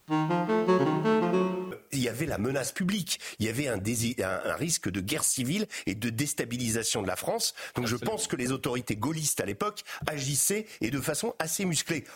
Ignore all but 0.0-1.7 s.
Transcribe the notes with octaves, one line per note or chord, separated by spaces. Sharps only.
D#3
F3
A3
F#3
C#3
D#3
A3
F3
F#3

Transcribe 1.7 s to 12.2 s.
il y avait la menace publique, il y avait un, un, risque de guerre civile et de déstabilisation de la France. Donc je pense que les autorités gaullistes à l'époque agissait et de façon assez musclée.